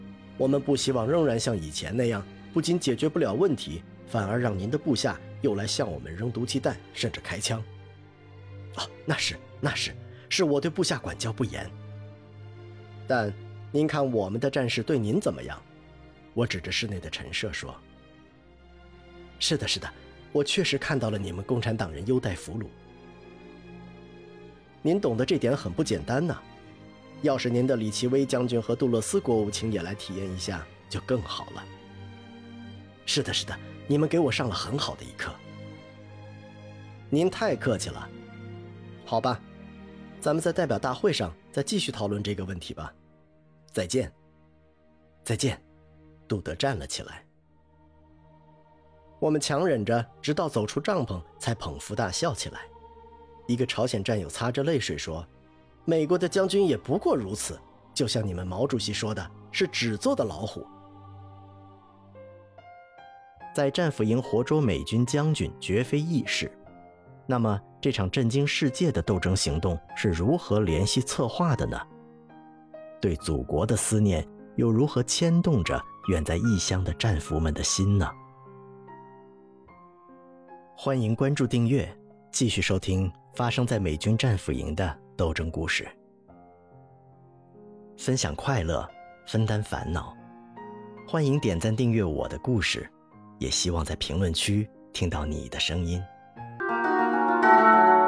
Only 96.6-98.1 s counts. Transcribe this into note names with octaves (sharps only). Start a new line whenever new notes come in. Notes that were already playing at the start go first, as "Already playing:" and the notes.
Already playing: F4 G4
A#3
D#4 F#4
A#3
C#4
F4
A3 F#4
A3
F#3
F#3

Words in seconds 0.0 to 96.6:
我们不希望仍然像以前那样，不仅解决不了问题，反而让您的部下又来向我们扔毒气弹，甚至开枪。啊，那是，那是，是我对部下管教不严。但，您看我们的战士对您怎么样？我指着室内的陈设说：“是的，是的，我确实看到了你们共产党人优待俘虏。您懂得这点很不简单呐。要是您的李奇微将军和杜勒斯国务卿也来体验一下，就更好了。是的，是的，你们给我上了很好的一课。您太客气了。好吧，咱们在代表大会上再继续讨论这个问题吧。再见，再见。”杜德站了起来。我们强忍着，直到走出帐篷，才捧腹大笑起来。一个朝鲜战友擦着泪水说：“美国的将军也不过如此，就像你们毛主席说的，是纸做的老虎。”在战俘营活捉美军将军绝非易事。那么，这场震惊世界的斗争行动是如何联系策划的呢？对祖国的思念又如何牵动着？远在异乡的战俘们的心呢？欢迎关注订阅，继续收听发生在美军战俘营的斗争故事。分享快乐，分担烦恼。欢迎点赞订阅我的故事，也希望在评论区听到你的声音。